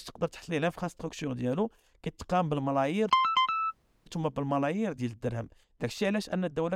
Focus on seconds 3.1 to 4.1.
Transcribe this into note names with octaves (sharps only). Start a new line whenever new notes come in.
C6
E6
C6
E6